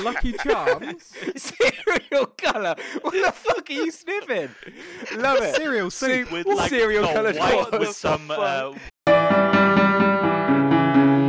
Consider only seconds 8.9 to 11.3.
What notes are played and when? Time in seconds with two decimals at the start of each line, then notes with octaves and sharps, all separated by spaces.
9.07 E3 D5
9.30 G3
9.53 G3
9.77 G3
10.00 G3
10.23 E3
10.48 C#3
10.71 E3
10.94 C#3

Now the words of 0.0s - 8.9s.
Lucky Charms? cereal color. What the fuck are you sniffing? Love it. Cereal soup. with like cereal no, coloured white with some uh,